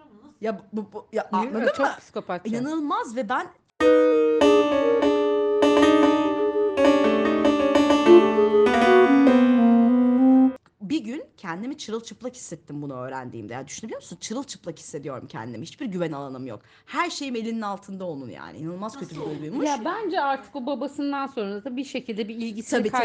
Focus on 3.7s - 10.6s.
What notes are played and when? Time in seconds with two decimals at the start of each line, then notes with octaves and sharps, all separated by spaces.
3.80 D#4 B4
4.12 A#4
4.41 D4 G#4
4.71 C#4
4.81 A#4
5.02 D4 G#4
5.62 D4
5.77 D4
5.82 D#4
6.03 D4
6.24 G4
6.38 G#4
6.53 G#4
6.69 G4
6.77 C#4
6.85 D4
7.04 A3
7.25 D#4
7.45 D4
7.59 C#4
7.75 D4
7.90 D4
8.06 A3 F4
8.20 G4
8.35 G#4
8.50 G#4
8.66 B3 G4
8.74 A#3
8.81 B3 F#4
9.07 C#4
9.27 B3 C4
9.57 A#3
9.88 B3
10.18 C4